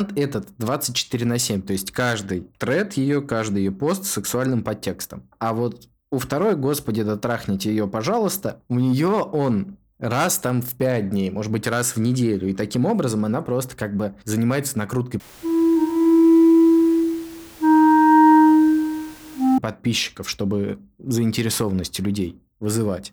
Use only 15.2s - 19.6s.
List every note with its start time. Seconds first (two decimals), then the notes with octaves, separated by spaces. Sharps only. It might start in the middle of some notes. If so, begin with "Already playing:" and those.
15.44 E4
15.77 D#4
15.86 E4
17.61 D#4
19.37 C4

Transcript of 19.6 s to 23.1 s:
подписчиков, чтобы заинтересованности людей вызывать.